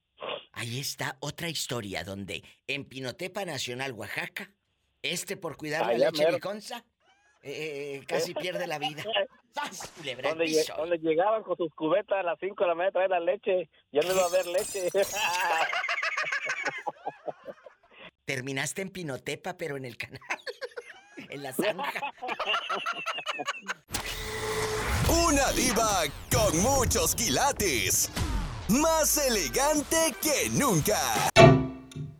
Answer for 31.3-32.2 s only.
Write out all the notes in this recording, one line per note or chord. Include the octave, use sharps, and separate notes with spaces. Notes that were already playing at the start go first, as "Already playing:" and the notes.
C2 A#3 F#4 E5 F#5 A5